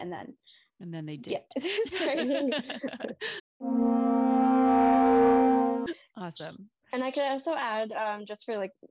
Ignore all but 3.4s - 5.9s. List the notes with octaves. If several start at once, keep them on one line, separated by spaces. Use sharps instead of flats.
A#3 C4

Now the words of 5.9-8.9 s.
Awesome. And I could also add, um, just for like